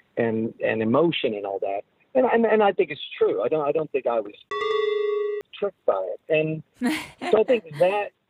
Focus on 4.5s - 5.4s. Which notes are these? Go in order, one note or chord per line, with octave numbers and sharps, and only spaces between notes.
G#4
A4
G#4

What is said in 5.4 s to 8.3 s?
tricked by it. And so I think that